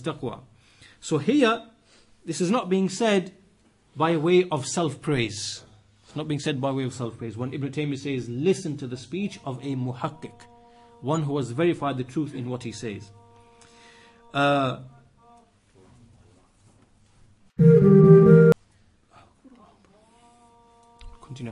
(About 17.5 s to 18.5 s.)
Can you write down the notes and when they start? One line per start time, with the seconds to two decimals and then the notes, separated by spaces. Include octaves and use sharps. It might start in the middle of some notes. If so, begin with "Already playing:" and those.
17.59 C#3 E3 A#4
17.75 G#4
17.81 D#3 G3 G4
18.03 E3 G#3 G4
18.21 G#4
18.25 E3 G#3 A#4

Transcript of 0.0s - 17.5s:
taqwa. So here, this is not being said by way of self-praise. It's not being said by way of self-praise. When Ibn Taymiyyah says, listen to the speech of a muhakkik, one who has verified the truth in what he says. Uh,